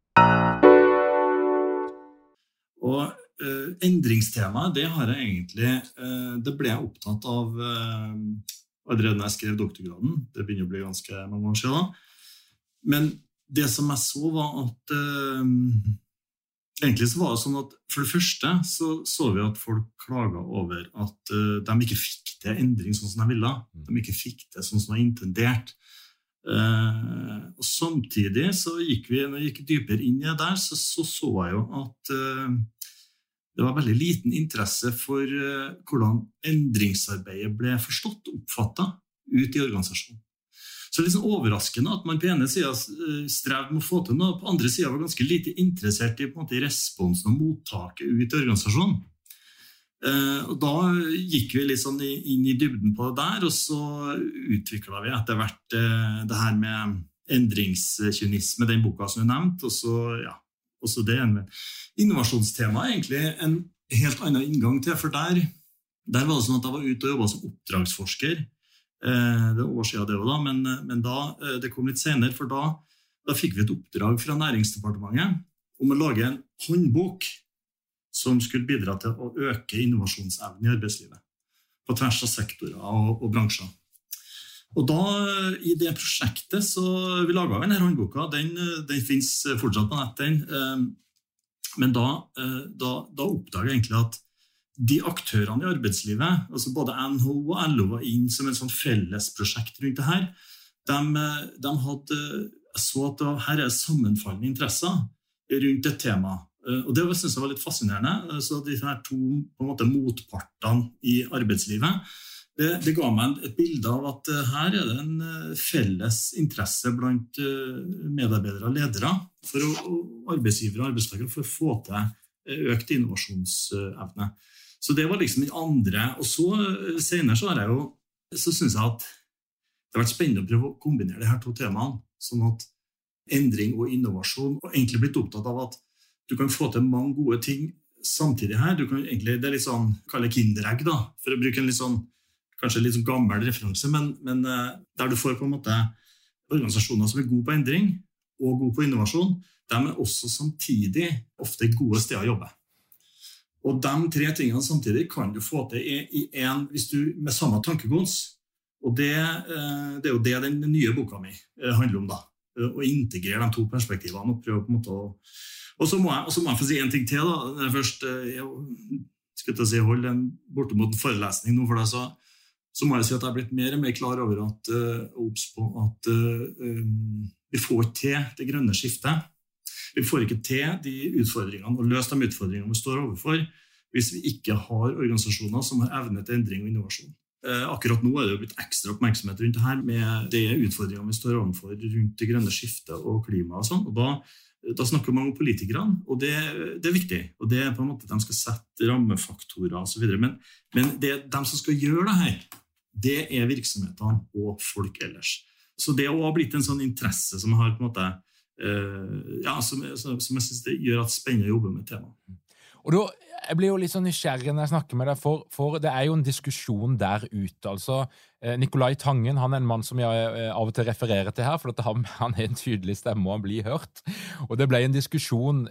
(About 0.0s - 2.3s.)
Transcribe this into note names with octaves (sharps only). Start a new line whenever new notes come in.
A#1 A#5 E6 F#6 D#7
D4 F#4 A4 B4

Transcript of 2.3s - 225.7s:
Og Uh, endringstemaet det har jeg egentlig uh, Det ble jeg opptatt av uh, allerede da jeg skrev doktorgraden. Det begynner å bli ganske mange år siden. Men det som jeg så, var at Egentlig så var det sånn at For det første så, så vi at folk klaga over at de ikke fikk til endring sånn som de ville. De ikke fikk til sånn som de var intendert. og Samtidig så gikk vi når vi gikk dypere inn i det der, så så, så jeg jo at det var veldig liten interesse for eh, hvordan endringsarbeidet ble forstått og oppfatta ut i organisasjonen. Så det er sånn overraskende at man på ene sida eh, strevde med å få til noe, på andre sida var ganske lite interessert i, måte, responsen og mottaket ut i organisasjonen. Eh, og Da gikk vi litt sånn inn i dybden på det der, og så utvikla vi etter hvert det her med endringskynisme, den boka som du nevnte. og så ja, også det. en innovasjonstemaet er egentlig en helt annen inngang til. For der, der var det sånn at jeg var ute og jobba som oppdragsforsker. Eh, det er år siden det òg, da, men, men da, eh, det kom litt senere. For da, da fikk vi et oppdrag fra Næringsdepartementet om å lage en håndbok som skulle bidra til å øke innovasjonsevnen i arbeidslivet. På tvers av sektorer og, og bransjer. Og da, I det prosjektet så Vi laga denne håndboka. Den, den fins fortsatt på nett. den. Men da, da, da oppdaga jeg egentlig at de aktørene i arbeidslivet, altså både NHO og LO var inn som et sånt fellesprosjekt rundt det her. De, de hadde, så at det, her er sammenfallende interesser rundt et tema. Og Det synes jeg var litt fascinerende. Så de her to måte, motpartene i arbeidslivet det, det, ga meg et bilde av at her er det en eh, felles interesse blant eh, medarbeidere og ledere for å, og arbeidsgivere og arbeidstakere for å få til eh, økt innovasjonsevne. Så det var liksom den andre. Og så eh, senere så jeg så syns jeg at det har vært spennende å prøve å kombinere de her to temaene. Sånn at endring og innovasjon Og egentlig blitt opptatt av at du kan få til mange gode ting samtidig her. Du kan egentlig, Det er litt sånn kalle kinderegg, da, for å bruke en litt sånn, kanskje litt sånn gammel referanse, men, men eh, der du får på en måte organisasjoner som er gode på endring og gode på innovasjon, de er også samtidig ofte gode steder å jobbe. Og de tre tingene samtidig kan du få til i en, hvis du, med samme tankegods. Og det, eh, det, er jo det den nye boka mi eh, handler om. da, Å integrere de to perspektivene. Og prøve på en måte å og så må jeg, må jeg få si en ting til. da, først jeg, skal å si, holde en bortimot forelesning nå for deg, så, så, må jeg si at jeg er blitt mer og mer klar over at, uh, at uh, vi får ikke til det grønne skiftet vi får ikke til de utfordringene og løst de utfordringene vi står overfor, hvis vi ikke har organisasjoner som har evne til endring og innovasjon. Uh, akkurat nå er det jo blitt ekstra oppmerksomhet rundt det her med de utfordringene vi står overfor rundt det grønne skiftet og klima. og sånn, og da, da snakker man om politikerne, og det, det, er viktig. og det er på en måte De skal sette rammefaktorer osv. Men, men det, de som skal gjøre det her, det er virksomhetene og folk ellers. Så det har blitt en sånn interesse som har en måte uh, ja, som, som, jeg syns gjør at det spennende å jobbe med temaet. Og da, Jeg blir jo litt sånn nysgjerrig når jeg snakker med deg, for, for, det er jo en diskusjon der ute. altså eh, Nicolai Tangen han er en mann som jeg eh, av og til refererer til her, for han, han er en tydelig stemme og han blir hørt. Og Det ble en diskusjon